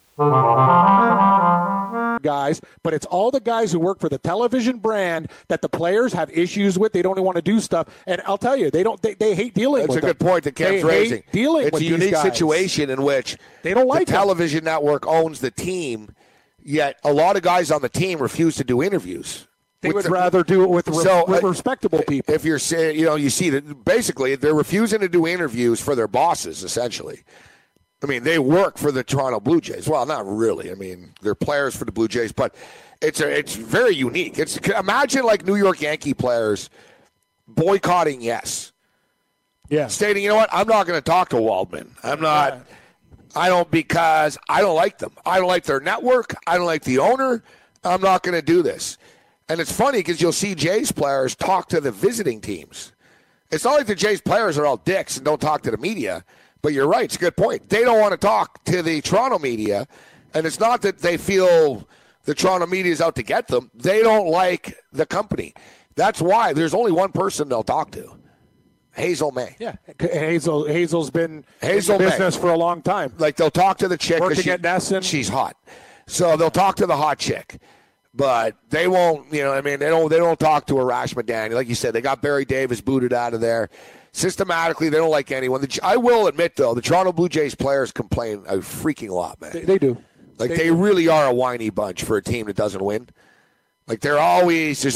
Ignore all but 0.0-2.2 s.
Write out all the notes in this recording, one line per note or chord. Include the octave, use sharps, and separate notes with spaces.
D3
C3
A#2
C3
F3
G3
A#3
F3
G3
G3
F3
G3
A#3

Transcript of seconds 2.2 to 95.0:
guys, but it's all the guys who work for the television brand that the players have issues with. They don't want to do stuff, and I'll tell you, they don't. They, they hate dealing That's a with good point that hate raising. dealing it's with a unique guys. situation in which They don't like the him. television network owns the team, yet a lot of guys on the team refuse to do interviews. They would rather do it with, re- So, with uh, respectable people. If you're saying, you know, you see that basically they're refusing to do interviews for their bosses, essentially. I mean, they work for the Toronto Blue Jays. Well, not really. I mean, they're players for the Blue Jays, but it's a, it's very unique. It's imagine like New York Yankee players boycotting yes, yeah, stating, you know what, I'm not going to talk to Waldman. I'm not. I don't because I don't like them. I don't like their network. I don't like the owner. I'm not going to do this. And it's funny because you'll see Jays players talk to the visiting teams. It's not like the Jays players are all dicks and don't talk to the media. But you're right. It's a good point. They don't want to talk to the Toronto media. And it's not that they feel the Toronto media is out to get them. They don't like the company. That's why there's only one person they'll talk to Hazel Mae. yeah. Hazel Hazel's been Hazel in the Mae. business for a long time. like they'll talk to the chick. Working she- at Nesson. She's hot, so they'll talk to the hot chick, but they won't. You know, I mean, they don't. They don't talk to Arash Madani. Like you said, they got Barry Davis booted out of there. Systematically, they don't like anyone. The, I will admit, though, the Toronto Blue Jays players complain a freaking lot, man. They, they do. like they, really are a whiny bunch for a team that doesn't win. Like they're always there's